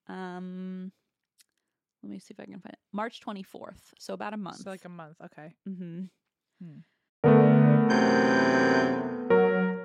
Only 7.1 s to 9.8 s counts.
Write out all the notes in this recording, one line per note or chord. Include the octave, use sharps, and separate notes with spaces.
D3 A3 B3 A#4
F#2 C3 E3 G6
F#3 A#4